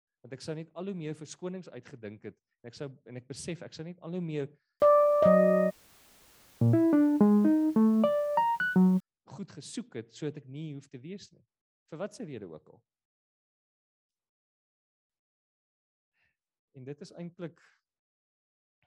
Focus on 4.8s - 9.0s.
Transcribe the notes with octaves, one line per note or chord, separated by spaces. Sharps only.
D5
F#3 D#5
A#2
E4
D4
G#3
D#4
A3
D5
A#5
F#6
F#3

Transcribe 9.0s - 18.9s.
goed gesoek het sodat ek nie hoef te wees nie. Vir wat se rede ook al. En dit is eintlik